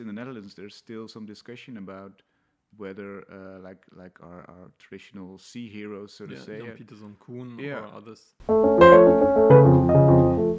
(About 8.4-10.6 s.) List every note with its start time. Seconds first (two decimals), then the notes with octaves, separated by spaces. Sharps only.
8.49 A3
8.64 C#4
8.78 F3 C5
8.92 A3 C#5
9.07 C#4
9.21 C#4
9.36 A3
9.50 C#3 B4
9.65 F2
9.79 F3
9.89 D#5
9.94 C#3
10.08 F2
10.23 F3
10.37 A3